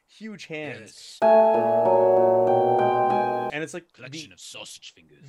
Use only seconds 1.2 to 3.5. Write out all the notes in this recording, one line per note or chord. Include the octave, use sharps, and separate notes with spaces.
A3 G#5
A#2
F#3
A#2
B2 G5
G#3 G5
G#3 G#5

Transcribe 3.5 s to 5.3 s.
and it's like Collection the, of sausage fingers.